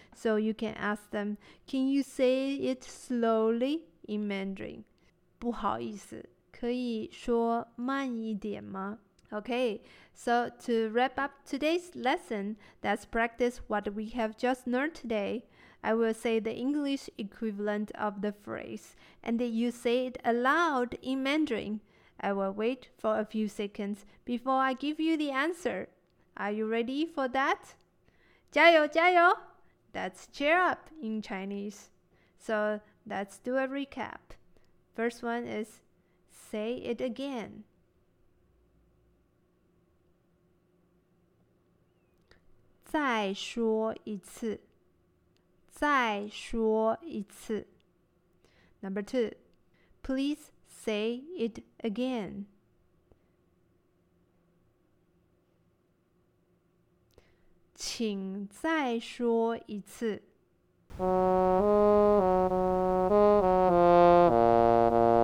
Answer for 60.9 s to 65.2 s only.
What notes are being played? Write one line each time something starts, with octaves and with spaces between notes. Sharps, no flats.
F#3
G#3
F#3
F#3
G#3
F#3
F3
A#2
A#2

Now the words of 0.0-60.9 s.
So you can ask them, can you say it slowly in Mandarin? 不好意思。可以说慢一点吗? Okay, so to wrap up today's lesson, let's practice what we have just learned today. I will say the English equivalent of the phrase, and you say it aloud in Mandarin. I will wait for a few seconds before I give you the answer. Are you ready for that? 加油加油! That's cheer up in Chinese. So let's do a recap. First one is Say it again. 再说一次。再说一次。Number two, please say it again. 请再说一次。